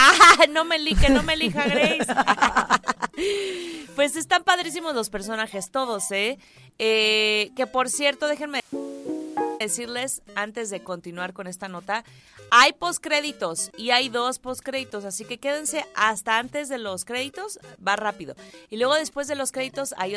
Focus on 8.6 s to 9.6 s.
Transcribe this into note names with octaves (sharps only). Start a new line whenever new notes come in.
C#4 F4 A4 C#5
D#4 F#4 B4
D#4 F#4 A#4 G#5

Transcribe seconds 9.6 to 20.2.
decirles, antes de continuar con esta nota, hay postcréditos y hay dos postcréditos, así que quédense hasta antes de los créditos, va rápido. Y luego después de los créditos hay